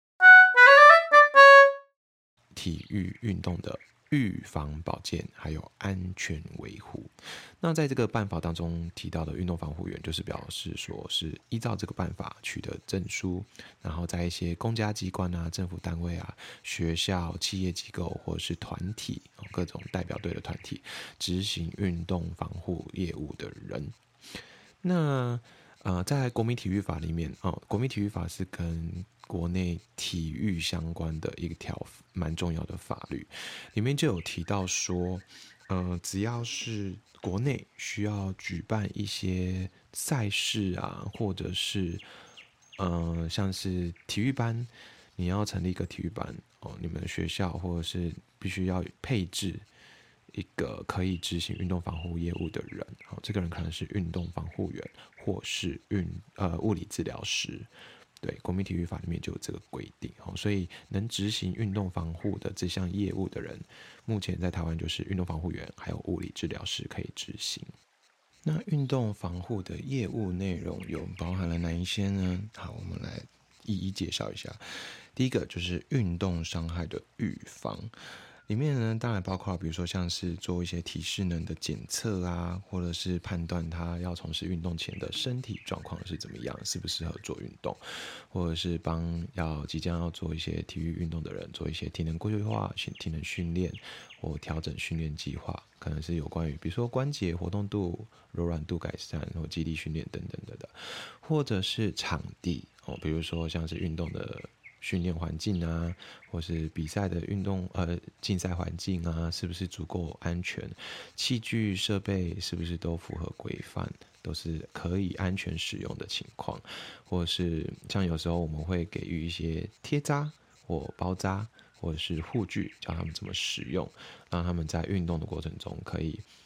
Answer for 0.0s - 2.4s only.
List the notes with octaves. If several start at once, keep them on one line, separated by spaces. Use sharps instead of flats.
F#5
B4
C#5
D5
E5
D5
C#5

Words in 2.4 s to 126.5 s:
体育运动的。预防保健还有安全维护，那在这个办法当中提到的运动防护员，就是表示说是依照这个办法取得证书，然后在一些公家机关啊、政府单位啊、学校、企业机构或者是团体各种代表队的团体执行运动防护业务的人，那。呃，在国民体育法里面，哦，国民体育法是跟国内体育相关的一条蛮重要的法律，里面就有提到说，呃，只要是国内需要举办一些赛事啊，或者是，呃，像是体育班，你要成立一个体育班哦，你们学校或者是必须要配置。一个可以执行运动防护业务的人，好，这个人可能是运动防护员，或是运呃物理治疗师。对，国民体育法里面就有这个规定，好，所以能执行运动防护的这项业务的人，目前在台湾就是运动防护员，还有物理治疗师可以执行。那运动防护的业务内容有包含了哪一些呢？好，我们来一一介绍一下。第一个就是运动伤害的预防。里面呢，当然包括，比如说像是做一些体适能的检测啊，或者是判断他要从事运动前的身体状况是怎么样，适不适合做运动，或者是帮要即将要做一些体育运动的人做一些体能规划、体能训练或调整训练计划，可能是有关于比如说关节活动度、柔软度改善或肌力训练等等的的，或者是场地哦，比如说像是运动的。训练环境啊，或是比赛的运动呃竞赛环境啊，是不是足够安全？器具设备是不是都符合规范，都是可以安全使用的情况？或是像有时候我们会给予一些贴扎或包扎，或者是护具，教他们怎么使用，让他们在运动的过程中可以